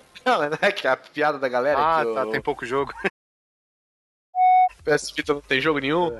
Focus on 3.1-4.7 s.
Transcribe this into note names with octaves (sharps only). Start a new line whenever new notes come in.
F#5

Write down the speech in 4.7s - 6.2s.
PS Vita não tem jogo nenhum?